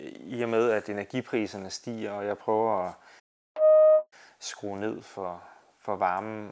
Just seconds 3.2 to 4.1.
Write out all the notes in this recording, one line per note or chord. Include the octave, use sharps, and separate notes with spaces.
D#5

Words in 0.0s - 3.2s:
i og med at energipriserne stiger, og jeg prøver at